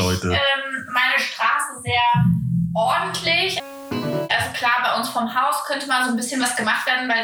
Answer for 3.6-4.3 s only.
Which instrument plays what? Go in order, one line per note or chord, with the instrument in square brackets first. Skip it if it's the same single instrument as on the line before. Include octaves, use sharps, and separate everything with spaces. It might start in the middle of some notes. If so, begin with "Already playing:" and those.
Already playing: [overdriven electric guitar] C#4
[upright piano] G#2 B2 [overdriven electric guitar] E4
[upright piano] B2 D3
D3 F#3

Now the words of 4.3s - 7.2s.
Also klar, bei uns vom Haus könnte mal so ein bisschen was gemacht werden, weil